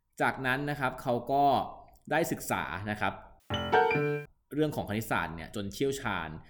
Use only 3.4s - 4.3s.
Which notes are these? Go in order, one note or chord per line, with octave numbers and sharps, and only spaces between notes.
F1 F#7
A4 A#4 F#5 G6
D3 D7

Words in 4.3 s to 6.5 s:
เรื่องของคณิตศาสตร์เนี่ยจนเชี่ยวชาญ